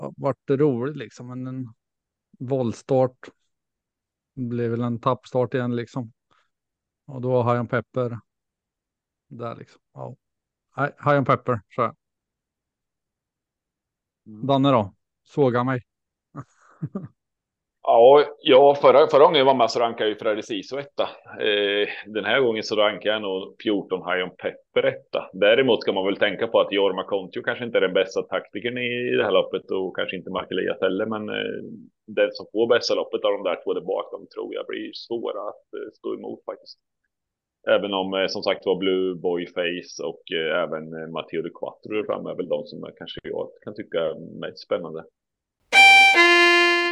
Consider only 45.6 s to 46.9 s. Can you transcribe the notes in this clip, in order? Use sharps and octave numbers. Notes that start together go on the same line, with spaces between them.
G5
F4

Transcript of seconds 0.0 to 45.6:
varit roligt liksom, men en våldstart blev väl en tappstart igen liksom. Och då har jag en pepper där liksom. Ja. High Pepper, så jag. Mm. Danne då? Såga mig. Ja, ja förra, förra gången jag var med så rankade jag ju Fredrik Sisu etta. Eh, den här gången så rankar jag nog 14 High on Pepper etta. Däremot ska man väl tänka på att Jorma Kontio kanske inte är den bästa taktikern i det här loppet och kanske inte Mark Elias heller, men eh, den som får bästa loppet av de där två där bak, de tror jag blir svåra att eh, stå emot faktiskt. Även om eh, som sagt var Blue Boy Face och eh, även eh, Matteo de Quattro fram är väl de som kanske jag kan tycka är mest spännande